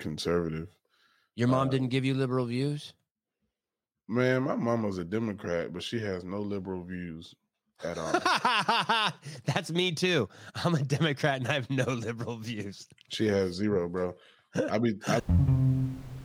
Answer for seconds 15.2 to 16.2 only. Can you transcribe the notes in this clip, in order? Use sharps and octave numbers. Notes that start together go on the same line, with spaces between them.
F2
C#3
C3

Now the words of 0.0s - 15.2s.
conservative. Your mom uh, didn't give you liberal views. Man, my mom was a Democrat, but she has no liberal views at all. That's me too. I'm a Democrat and I have no liberal views. She has zero, bro. I be I